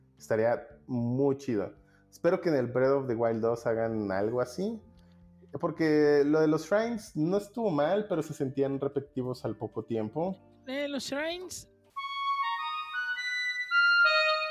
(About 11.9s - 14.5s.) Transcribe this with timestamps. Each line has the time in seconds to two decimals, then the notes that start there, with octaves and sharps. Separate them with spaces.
11.96 C#6
12.42 A#5
12.58 D#6
12.94 F#6
13.16 B6
13.71 F6
14.04 D#5